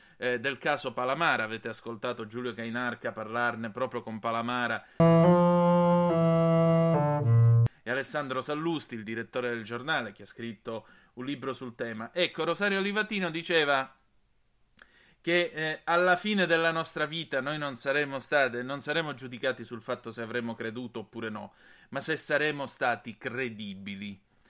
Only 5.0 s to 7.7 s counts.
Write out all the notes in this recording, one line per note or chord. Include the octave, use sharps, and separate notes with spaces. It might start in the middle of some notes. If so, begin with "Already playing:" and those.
Already playing: E3
F3
E3
D3
A#2